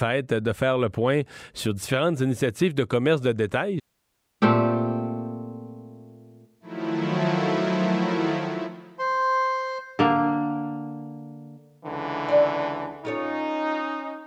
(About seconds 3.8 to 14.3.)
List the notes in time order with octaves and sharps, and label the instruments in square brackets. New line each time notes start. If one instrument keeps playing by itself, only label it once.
[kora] A#2 A3 C4 G4
[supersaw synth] D#3 F3 F#3 A3 E4
[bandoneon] C5 C6
[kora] D3 A#3
[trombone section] C#2 D3 E3
[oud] D5
[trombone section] C#4 D#4 [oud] F4 A4 C#5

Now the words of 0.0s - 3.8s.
fêtes, de faire le point sur différentes initiatives de commerce de détail.